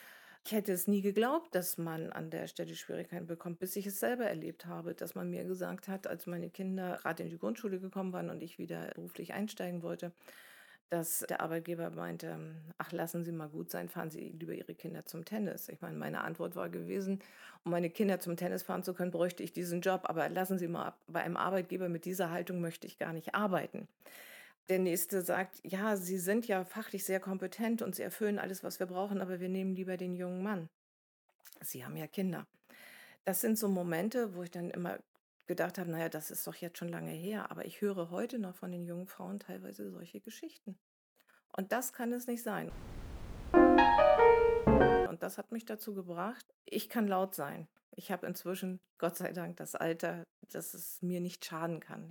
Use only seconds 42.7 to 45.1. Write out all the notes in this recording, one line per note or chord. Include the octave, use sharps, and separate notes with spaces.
C4 D#4 F4
G#5 A#5
D5 D#5 F#5
A4 A#4
C2 C#3 A3 C#4 G#4 C5
F#4 A#4 G6